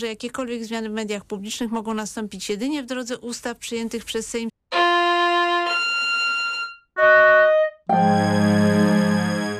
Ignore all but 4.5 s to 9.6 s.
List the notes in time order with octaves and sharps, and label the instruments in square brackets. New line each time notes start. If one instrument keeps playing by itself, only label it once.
[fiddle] F4
F6
[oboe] F#4 [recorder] D#5
[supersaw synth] G#2 G#6 [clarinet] F3 [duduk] G#3 [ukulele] G5